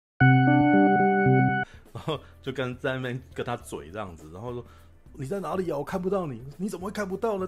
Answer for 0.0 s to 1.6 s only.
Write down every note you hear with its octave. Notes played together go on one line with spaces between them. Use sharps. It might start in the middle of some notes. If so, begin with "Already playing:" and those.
C3 F#5
D4
G3
G3
C3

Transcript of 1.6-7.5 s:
然后就跟在那边跟他嘴这样子，然后说。你在哪里呀？我看不到你，你怎么会看不到呢？